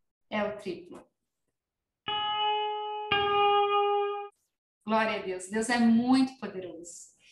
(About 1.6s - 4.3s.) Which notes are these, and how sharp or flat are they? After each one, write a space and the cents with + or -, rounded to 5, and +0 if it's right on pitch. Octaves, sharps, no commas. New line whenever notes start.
G#4 +25
G#4 -30